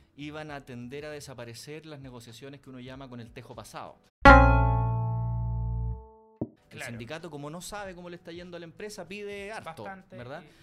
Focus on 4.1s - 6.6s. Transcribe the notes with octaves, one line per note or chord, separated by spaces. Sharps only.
A#1 A3 C4 C#4 G#5 F6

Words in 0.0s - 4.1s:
iban a tender a desaparecer las negociaciones que uno llama con el tejo pasado.